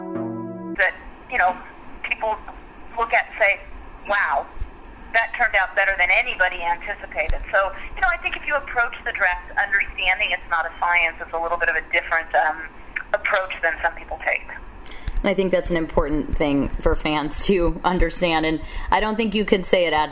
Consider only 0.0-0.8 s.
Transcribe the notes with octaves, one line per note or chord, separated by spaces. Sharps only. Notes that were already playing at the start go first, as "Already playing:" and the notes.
Already playing: F#3 E4
A#2